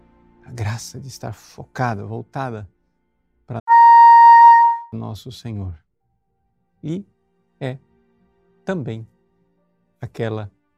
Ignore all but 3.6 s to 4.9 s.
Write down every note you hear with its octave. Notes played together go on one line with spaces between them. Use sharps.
A#5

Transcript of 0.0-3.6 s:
a graça de estar focada, voltada para